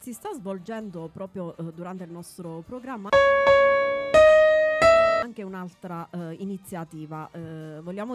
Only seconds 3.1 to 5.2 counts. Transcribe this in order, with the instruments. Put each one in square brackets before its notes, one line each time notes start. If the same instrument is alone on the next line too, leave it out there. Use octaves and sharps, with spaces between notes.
[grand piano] C#5
C#5
D#5
E5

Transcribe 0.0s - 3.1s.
si sta svolgendo proprio eh, durante il nostro programma